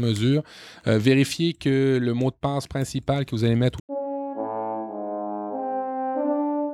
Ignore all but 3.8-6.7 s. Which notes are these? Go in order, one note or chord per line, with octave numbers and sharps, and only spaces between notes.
C#4
A2
G#2
C4
D4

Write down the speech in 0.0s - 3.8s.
mesure. Euh, vérifiez que le mot de passe principal que vous allez mettre